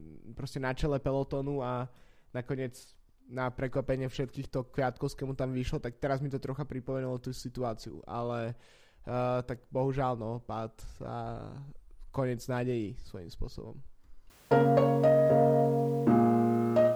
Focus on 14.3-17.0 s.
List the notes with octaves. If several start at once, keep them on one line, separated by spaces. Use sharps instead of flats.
C#3 A#3 A#4
C#5
D#5
C#3 A#3
A#2 G#3
D#5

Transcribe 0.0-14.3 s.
proste na čele pelotónu a nakoniec na prekvapenie všetkých to Kviatkovskému tam vyšlo, tak teraz mi to trocha pripomenulo tú situáciu, ale uh, tak bohužiaľ no, pád a koniec nádejí svojím spôsobom.